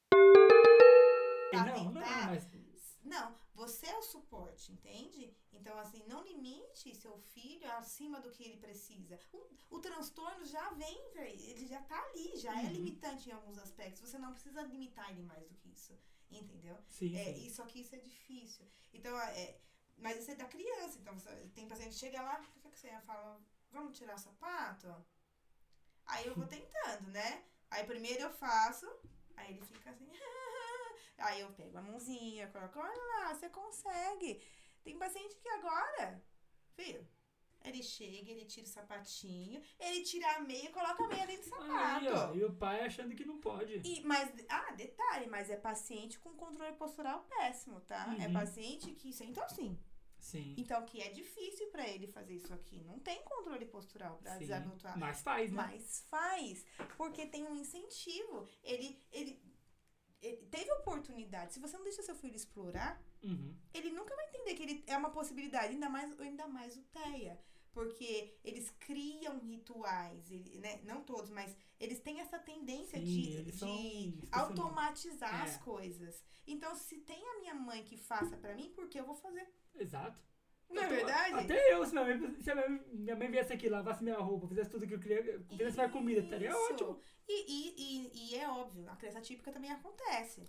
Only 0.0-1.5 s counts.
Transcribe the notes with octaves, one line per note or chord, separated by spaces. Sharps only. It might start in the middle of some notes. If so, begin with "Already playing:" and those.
G4
A4
A#4
A#4
B4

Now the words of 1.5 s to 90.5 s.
tentar, Não, não, tentar. mas. Não, você é o suporte, entende? Então, assim, não limite seu filho acima do que ele precisa. O, o transtorno já vem, ele já tá ali, já é Uhum. limitante em alguns aspectos. Você não precisa limitar ele mais do que isso, entendeu? Sim, É, sim. e só que isso é difícil. Então, é, mas isso é da criança. Então, você, tem paciente que chega lá, que que você fala? Vamos tirar o sapato? Aí eu vou tentando, né? Aí primeiro eu faço, aí ele fica assim. aí eu pego a mãozinha, coloco, olha lá, você consegue. Tem paciente que agora, filho, ele chega, ele tira o sapatinho, ele tira a meia e coloca a meia dentro do sapato. Aí, ó, e o pai achando que não pode. E, mas, ah, detalhe, mas é paciente com controle postural péssimo, tá? É Uhum. paciente que senta assim. Sim. Então, que é difícil pra ele fazer isso aqui. Não tem controle postural pra sim. desabituar. Mas faz, né? Mas faz, porque tem um incentivo. Ele, ele teve oportunidade. Se você não deixa seu filho explorar, Uhum. ele nunca vai entender que ele é uma possibilidade, ainda mais, ainda mais o TEA. Porque eles criam rituais, ele, né? não todos, mas eles têm essa tendência Sim, de, de automatizar as É. coisas. Então, se tem a minha mãe que faça pra mim, por que eu vou fazer? Exato. Não é verdade? Até eu, se minha mãe, se a minha, minha mãe viesse aqui, lavasse minha roupa, fizesse tudo que eu queria, fizesse minha comida, estaria Isso. ótimo. E, e, e, e é óbvio, a criança típica também acontece.